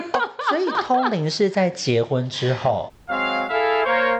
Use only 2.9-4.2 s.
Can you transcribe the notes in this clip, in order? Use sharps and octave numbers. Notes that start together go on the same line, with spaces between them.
F#3 G#3 C4 F5
E4 G#4 A4 E5 F5
A#3 C5 C#5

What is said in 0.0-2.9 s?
所以通灵是在结婚之后。